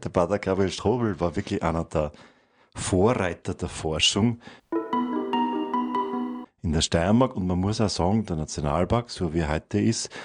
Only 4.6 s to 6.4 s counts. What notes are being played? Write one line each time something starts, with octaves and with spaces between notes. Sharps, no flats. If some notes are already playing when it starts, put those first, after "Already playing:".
E4 A4
B3 B5
D#4 G4
B3 A#5
D#4 G4
B3 B5
D#4 G4 B5
B3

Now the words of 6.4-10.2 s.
in der Steiermark und man muss auch sagen, der Nationalpark, so wie er heute ist,